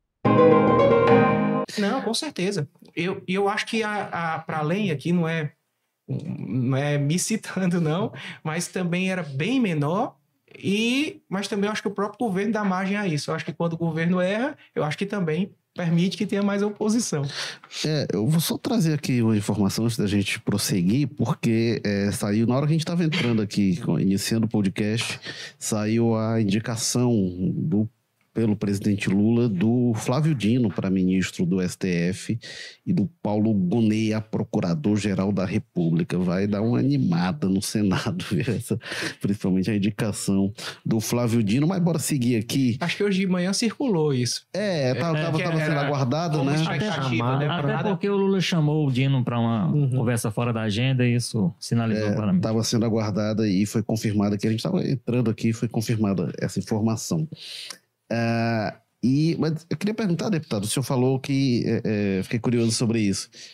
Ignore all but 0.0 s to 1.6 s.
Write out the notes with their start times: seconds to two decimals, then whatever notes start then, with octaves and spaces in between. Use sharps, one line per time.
0.25 D#3 G#3 C4 C5
0.38 B4
0.51 A#4 C5
0.67 D#2 C5
0.79 C#5
0.90 A#4 C5
1.10 D#3 G#3 C4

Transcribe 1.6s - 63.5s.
Não, com certeza. Eu, e eu acho que a, a para além aqui não é não é me citando não, mas também era bem menor e mas também eu acho que o próprio governo dá margem a isso. Eu acho que quando o governo erra, eu acho que também permite que tenha mais oposição. É, eu vou só trazer aqui uma informação antes da gente prosseguir, porque é, saiu, na hora que a gente estava entrando aqui, iniciando o podcast, saiu a indicação do, pelo presidente Lula do Flávio Dino para ministro do STF e do Paulo Gonea, procurador-geral da República. Vai dar uma animada no Senado, viu? Essa, principalmente a indicação do Flávio Dino. Mas bora seguir aqui. Acho que hoje de manhã circulou isso. É, tava, É, tava, que tava sendo era aguardado, como né? expectativa, chamar, né? Até porque o Lula chamou o Dino para uma Uhum. conversa fora da agenda e isso sinalizou para mim. estava sendo aguardada e foi confirmada que a gente estava entrando aqui foi confirmada essa informação. Ah, e, mas eu queria perguntar, deputado, o senhor falou que é, é, fiquei curioso sobre isso.